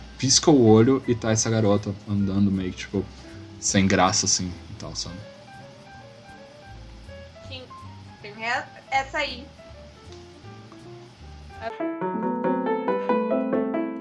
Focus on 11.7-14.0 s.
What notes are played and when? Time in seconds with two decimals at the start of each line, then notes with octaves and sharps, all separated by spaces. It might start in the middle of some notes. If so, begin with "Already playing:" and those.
Already playing: A4
11.80 E4
12.01 F#3
12.14 A3
12.22 F#3 B3
12.44 F#3 C4
12.66 A4
12.87 G3 B4
13.09 A3 B4
13.31 C4 E5
13.53 A3 C4
13.74 E4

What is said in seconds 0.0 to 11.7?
pisca o olho e tá essa garota andando meio que, tipo, sem graça, assim e tal, sabe? Sim. Tem essa aí. A